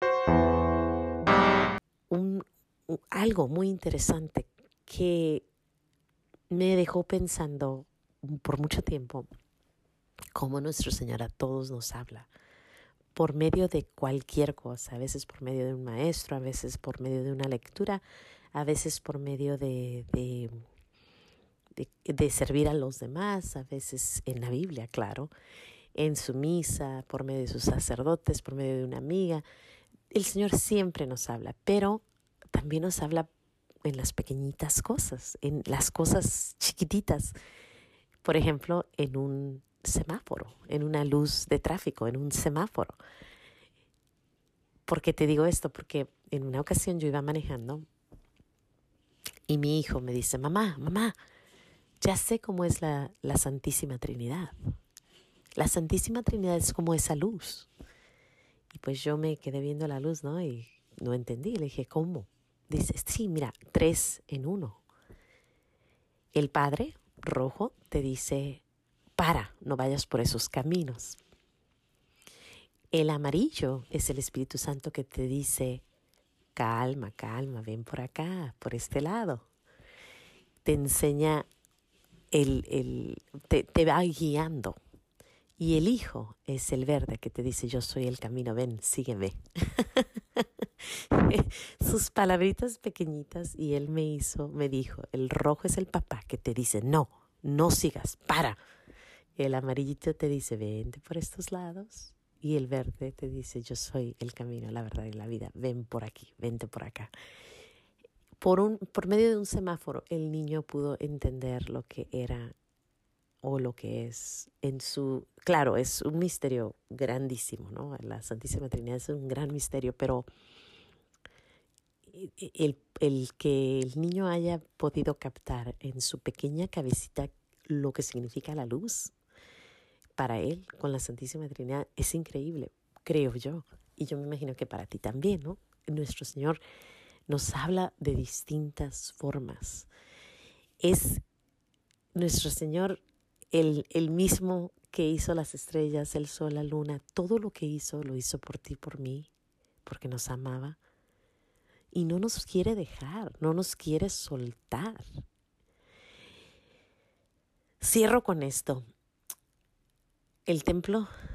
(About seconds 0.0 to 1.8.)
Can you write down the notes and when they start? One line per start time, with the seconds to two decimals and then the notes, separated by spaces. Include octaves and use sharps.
0.02 F#4 C5
0.28 E2
1.27 B1 G#2 G3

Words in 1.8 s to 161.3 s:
un, algo muy interesante que me dejó pensando por mucho tiempo cómo nuestro Señor a todos nos habla por medio de cualquier cosa, a veces por medio de un maestro, a veces por medio de una lectura, a veces por medio de, de, servir a los demás, a veces en la Biblia, claro, en su misa, por medio de sus sacerdotes, por medio de una amiga. El Señor siempre nos habla, pero también nos habla en las pequeñitas cosas, en las cosas chiquititas. Por ejemplo, en un semáforo, en una luz de tráfico, en un semáforo. ¿Por qué te digo esto? Porque en una ocasión yo iba manejando y mi hijo me dice, mamá, mamá, ya sé cómo es la, la Santísima Trinidad. La Santísima Trinidad es como esa luz. Y pues yo me quedé viendo la luz, ¿no? Y no entendí. Le dije, ¿cómo? Dice, sí, mira, tres en uno. El Padre rojo te dice, para, no vayas por esos caminos. El amarillo es el Espíritu Santo que te dice, calma, calma, ven por acá, por este lado. Te enseña, el, te, te va guiando. Y el Hijo es el verde que te dice, yo soy el camino, ven, sígueme. Sus palabritas pequeñitas y Él me hizo, me dijo, el rojo es el papá que te dice, no, no sigas, para, el amarillito te dice, vente por estos lados. Y el verde te dice, yo soy el camino, la verdad y la vida. Ven por aquí, vente por acá. Por, un, por medio de un semáforo, el niño pudo entender lo que era o lo que es en su... Claro, es un misterio grandísimo, ¿no? La Santísima Trinidad es un gran misterio, pero el, el que el niño haya podido captar en su pequeña cabecita lo que significa la luz, para Él con la Santísima Trinidad es increíble, creo yo. Y yo me imagino que para ti también, ¿no? Nuestro Señor nos habla de distintas formas. Es nuestro Señor el, el mismo que hizo las estrellas, el sol, la luna, todo lo que hizo lo hizo por ti, por mí, porque nos amaba. Y no nos quiere dejar, no nos quiere soltar. Cierro con esto. El templo